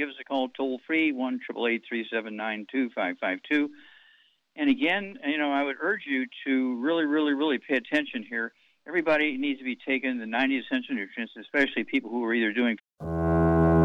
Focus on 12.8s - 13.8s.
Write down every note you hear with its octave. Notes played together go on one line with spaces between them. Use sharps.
E2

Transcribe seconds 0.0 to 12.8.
Give us a call toll free, 1 379 2552. And again, you know, I would urge you to really, really, really pay attention here. Everybody needs to be taking the 90 essential nutrients, especially people who are either doing